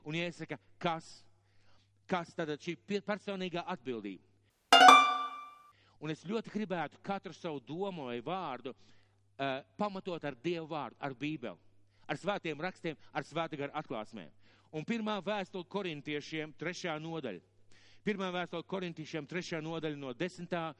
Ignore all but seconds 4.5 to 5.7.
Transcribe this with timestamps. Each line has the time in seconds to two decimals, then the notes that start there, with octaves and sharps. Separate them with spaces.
4.72 F5
4.80 F#5
4.88 D6